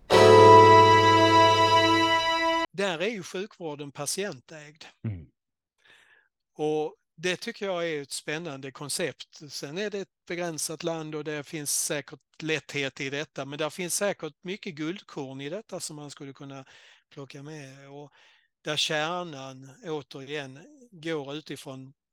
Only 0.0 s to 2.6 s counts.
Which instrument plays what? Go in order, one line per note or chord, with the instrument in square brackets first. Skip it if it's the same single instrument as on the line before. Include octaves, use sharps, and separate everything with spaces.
[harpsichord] G#2 F#3 A3 [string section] E4 B5